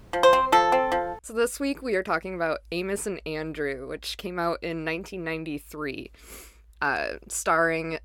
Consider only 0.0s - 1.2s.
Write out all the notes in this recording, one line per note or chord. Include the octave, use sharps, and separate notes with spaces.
F3
C5
C4
F3 A4
C4
F3